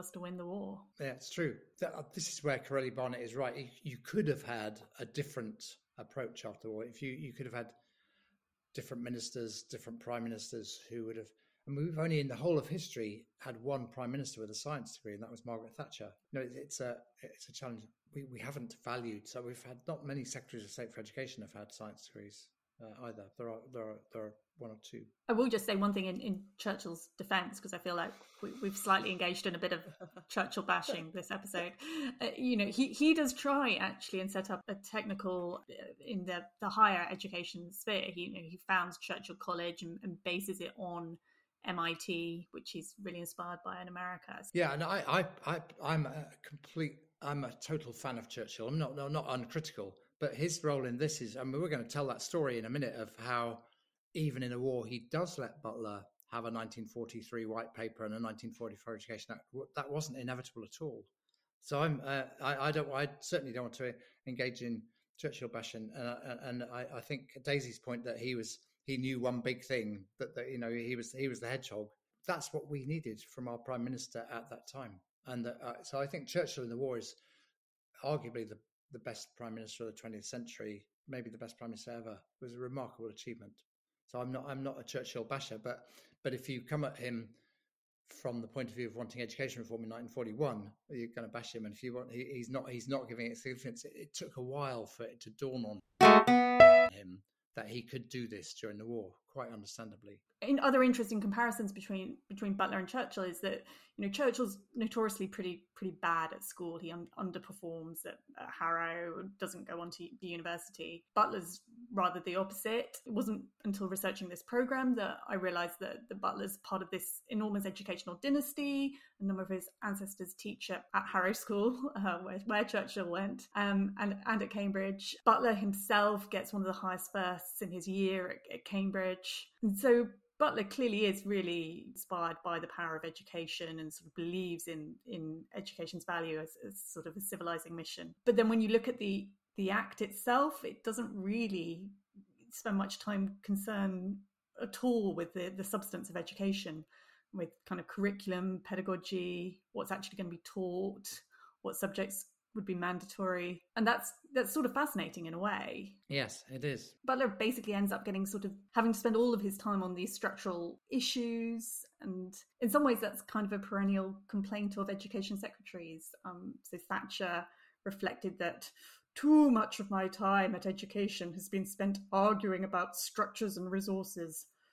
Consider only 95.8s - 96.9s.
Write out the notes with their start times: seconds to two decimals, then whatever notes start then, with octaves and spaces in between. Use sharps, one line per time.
96.01 G#3 A3 F#4
96.27 B3
96.60 E5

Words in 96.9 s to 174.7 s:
him that he could do this during the war, quite understandably in other interesting comparisons between between Butler and Churchill is that you know Churchill's notoriously pretty pretty bad at school. He un- underperforms at, at, Harrow, doesn't go on to the university. Butler's rather the opposite. It wasn't until researching this program that I realised that the Butler's part of this enormous educational dynasty. A number of his ancestors teach at, at Harrow School, uh, where, where, Churchill went, um, and and at Cambridge. Butler himself gets one of the highest firsts in his year at, at Cambridge, and so Butler clearly is really inspired by the power of education and sort of believes in in education's value as, as sort of a civilizing mission. But then when you look at the the act itself, it doesn't really spend much time concern at all with the, the substance of education, with kind of curriculum, pedagogy, what's actually going to be taught, what subjects would be mandatory. And that's that's sort of fascinating in a way. Yes, it is. Butler basically ends up getting sort of having to spend all of his time on these structural issues. And in some ways, that's kind of a perennial complaint of education secretaries. Um, so Thatcher reflected that too much of my time at education has been spent arguing about structures and resources